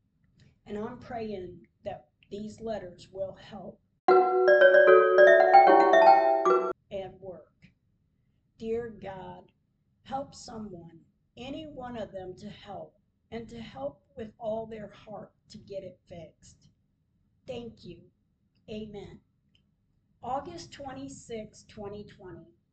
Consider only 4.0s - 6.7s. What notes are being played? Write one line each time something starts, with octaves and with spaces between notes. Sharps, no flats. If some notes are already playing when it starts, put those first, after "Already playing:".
F#4 B4 F#5
D5
C#5
D5
F#4 A4 C#5
D5
E5
F#5
G5
E4 G4 C#5 F#5
F#5
E5
A5
G5
F#4 B4 D6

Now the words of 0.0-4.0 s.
And I'm praying that these letters will help